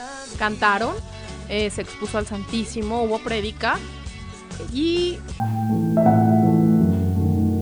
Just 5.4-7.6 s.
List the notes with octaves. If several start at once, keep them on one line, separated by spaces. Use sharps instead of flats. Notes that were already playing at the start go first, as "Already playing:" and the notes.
Already playing: A2 G5
E3 A3
E5
A2 F#5
E3 A3
F#2
D#3 A3